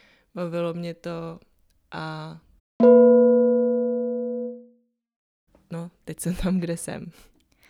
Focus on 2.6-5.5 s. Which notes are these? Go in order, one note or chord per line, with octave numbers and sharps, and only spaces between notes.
A#3 B4